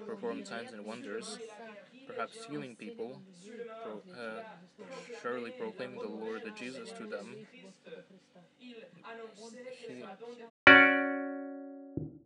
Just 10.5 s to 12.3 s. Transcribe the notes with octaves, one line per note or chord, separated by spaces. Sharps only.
C#4 F#4 D5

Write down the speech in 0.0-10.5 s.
performed signs and wonders, perhaps healing people, pro uh, surely proclaiming the Lord Jesus to them. He,